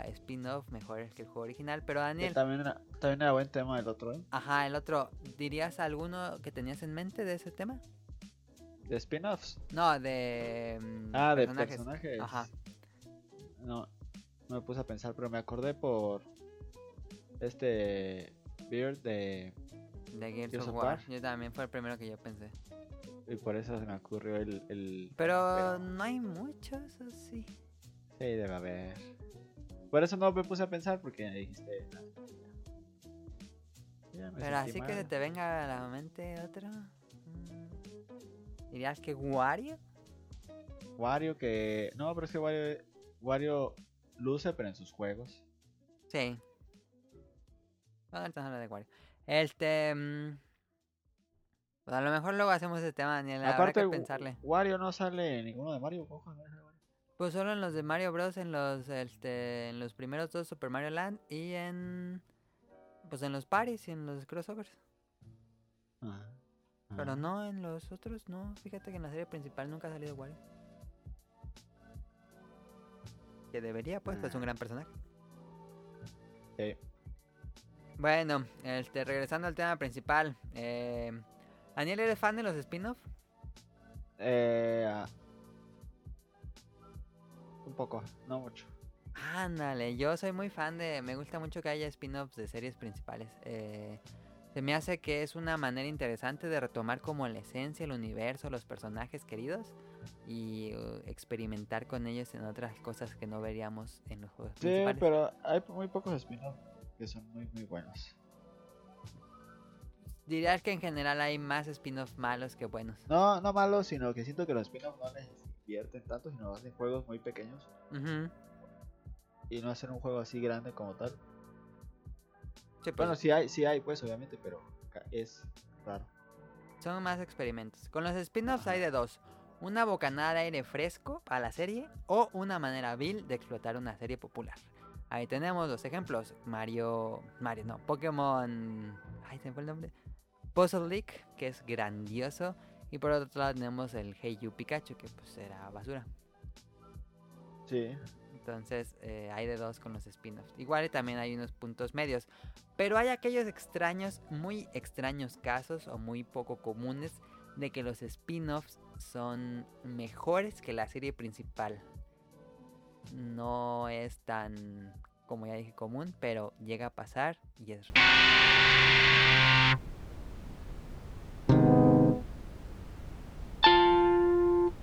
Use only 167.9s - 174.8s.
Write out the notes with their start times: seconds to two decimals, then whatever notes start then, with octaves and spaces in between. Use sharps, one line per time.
167.97 C3 F#4
171.49 G#2 C3 D#3 B3
173.64 F4 A5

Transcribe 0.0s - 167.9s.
spin-off mejores que el juego original. Pero Daniel, también, era, también era buen tema el otro, ¿eh? ajá, el otro, ¿dirías alguno que tenías en mente de ese tema? De spin-offs. No, de... mm, Ah, de personajes. Ajá. No, no me puse a pensar, pero me acordé por este Beard de De Gears Gears of War. War. Yo también fue el primero que yo pensé. y por eso se me ocurrió el, el Pero no hay muchos, así. sí debe haber. Por eso no me puse a pensar porque dijiste. "Ah, ya me Pero así que mal". se te venga a la mente otro. mm, ¿Dirías que Wario? Wario que no, pero es que Wario Wario luce pero en sus juegos. Sí. Vamos a hablar de Wario. Este. mm, pues a lo mejor luego hacemos ese tema, Daniel. Habrá Aparte que pensarle. Wario no sale en ninguno de Mario. ojo, no sale Wario. Pues solo en los de Mario Bros. En los, este, en los primeros dos Super Mario Land y en. Pues en los paris y en los crossovers. Ajá. Pero no en los otros, no. Fíjate que en la serie principal nunca ha salido Wario. Que debería, pues, es un gran personaje. Sí. Bueno, este, regresando al tema principal. Eh, Daniel, ¿eres fan de los spin-off? Eh, ah, un poco, no mucho. Ándale, yo soy muy fan de... Me gusta mucho que haya spin-offs de series principales. Eh, se me hace que es una manera interesante de retomar como la esencia, el universo, los personajes queridos y uh, experimentar con ellos en otras cosas que no veríamos en los juegos Sí, principales. pero hay muy pocos spin-offs que son muy, muy buenos. Dirías que en general hay más spin-off malos que buenos. No, no malos, sino que siento que los spin-offs no les invierten tanto, sino hacen juegos muy pequeños y no hacen un juego así grande como tal. Sí, pues, Bueno, sí hay, sí hay, pues obviamente, pero es raro. Son más experimentos. Con los spin-offs hay de dos. Una bocanada de aire fresco a la serie o una manera vil de explotar una serie popular. Ahí tenemos los ejemplos. Mario... Mario no. Pokémon... Ay, se me fue el nombre. Puzzle League, que es grandioso. Y por otro lado tenemos el Hey You Pikachu, que pues era basura. Sí, Entonces eh, hay de dos con los spin-offs. Igual también hay unos puntos medios. Pero hay aquellos extraños, muy extraños casos o muy poco comunes de que los spin-offs son mejores que la serie principal. No es tan, como ya dije, común, pero llega a pasar y es